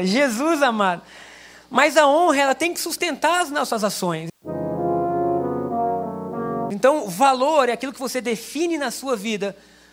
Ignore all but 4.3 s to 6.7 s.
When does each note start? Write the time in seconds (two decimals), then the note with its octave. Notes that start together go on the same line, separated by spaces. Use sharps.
4.44 F2 C#3 E3 G#3 D#4
4.76 F4
5.06 F2 C#3 F#3
5.38 B3
5.68 F#2 D#3 F#3 A#3
5.99 A3
6.31 E2 C#3 F#3 A#3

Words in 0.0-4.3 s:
Jesus amado. Mas a honra, ela tem que sustentar as nossas ações.